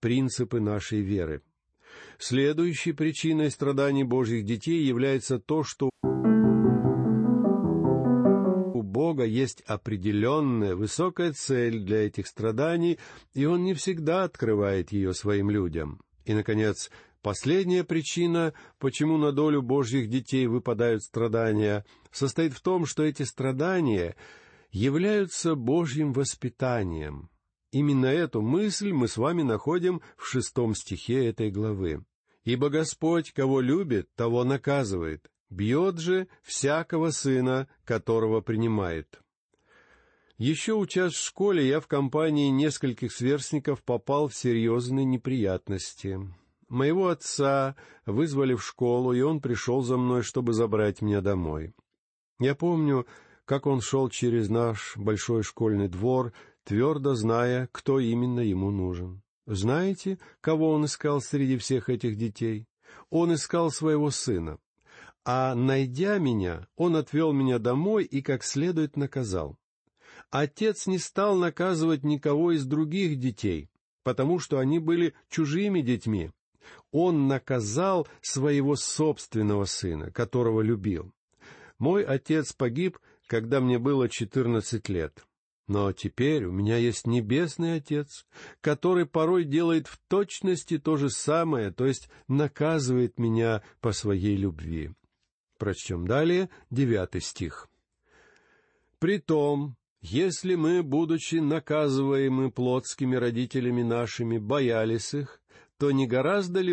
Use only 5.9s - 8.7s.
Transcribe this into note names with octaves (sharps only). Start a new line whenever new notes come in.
C2
A3
C2
B2
C2
A3
B3
G3
E2
C3
B3
G3
F#3